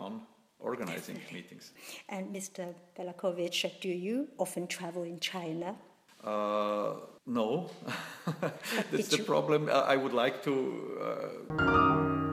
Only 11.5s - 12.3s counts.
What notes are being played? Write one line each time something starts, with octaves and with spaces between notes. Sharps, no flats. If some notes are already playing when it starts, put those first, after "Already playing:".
Already playing: D#3
F#2 F6
D6
D#6
D#3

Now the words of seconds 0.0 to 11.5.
on organizing meetings. And Mr. Berlakovich, do you often travel in China? Uh, no, that's the problem. I would like to uh,